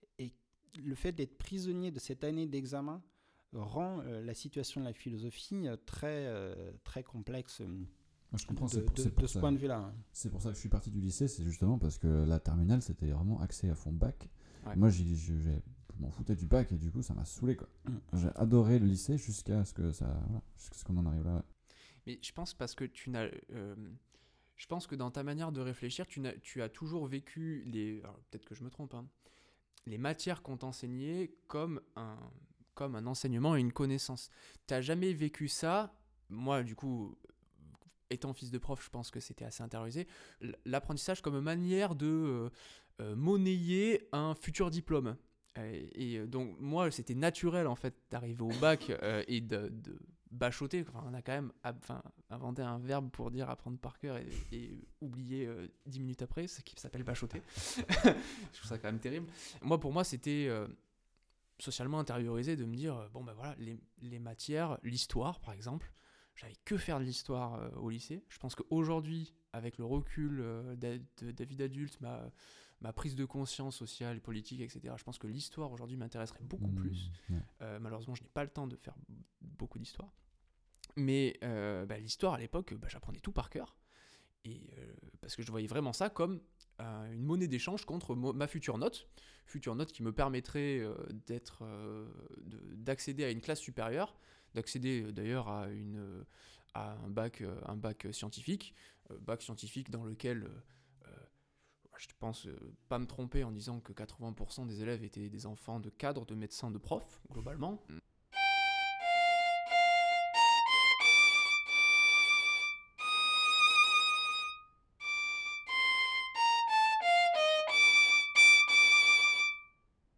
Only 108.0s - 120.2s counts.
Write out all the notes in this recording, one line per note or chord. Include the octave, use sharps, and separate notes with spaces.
G5
F5
F5
A#5
C6
D6
D6
D#6
D6
C6
A#5
A5
F5
D#5
D6
D6
D6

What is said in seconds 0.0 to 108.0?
Et le fait d'être prisonnier de cette année d'examen rend euh, la situation de la philosophie euh, très, euh, très complexe Moi, je comprends, de, c'est pour, de- de ce ça. point de vue-là. hein. C'est pour ça que je suis parti du lycée, c'est justement parce que la terminale c'était vraiment axé à fond bac. Ouais. Moi j'ai- j'ai- j'ai- je m'en foutais du bac et du coup ça m'a saoulé quoi. Mm. J'ai adoré le lycée jusqu'à ce que ça, voilà, jusqu'à ce qu'on en arrive là. ouais. Mais je pense parce que tu n'as. euh, je pense que dans ta manière de réfléchir, tu, n'as- tu as toujours vécu les. Peut-être que je me trompe, hein, les matières qu'on t'enseignait comme un, comme un enseignement et une connaissance. Tu n'as jamais vécu ça? Moi, du coup, étant fils de prof, je pense que c'était assez intériorisé. L'apprentissage comme manière de euh, euh, monnayer un futur diplôme. Et, donc, moi, c'était naturel en fait d'arriver au bac euh, et de, bachoter. Enfin, on a quand même inventé un verbe pour dire apprendre par cœur et, oublier dix minutes après, ce qui s'appelle bachoter. je trouve ça quand même terrible. Moi, pour moi, c'était socialement intériorisé de me dire euh, bon, ben voilà, les, les matières, l'histoire par exemple, j'avais que faire de l'histoire euh, au lycée. Je pense qu'aujourd'hui, avec le recul euh, de, de la vie d'adulte, ma, ma prise de conscience sociale, politique, etc., je pense que l'histoire aujourd'hui m'intéresserait beaucoup Mm, plus. Euh, malheureusement, je n'ai pas le temps de faire beaucoup d'histoire. Mais bah, l'histoire, à l'époque, bah, j'apprenais tout par cœur. Et, euh, parce que je voyais vraiment ça comme euh, une monnaie d'échange contre ma future note. Future note qui me permettrait euh, d'être, de- d'accéder à une classe supérieure, d'accéder d'ailleurs à, à un, bac, un bac scientifique. bac scientifique dans lequel... je pense pas me tromper en disant que 80% des élèves étaient des enfants de cadres, de médecins, de profs, globalement.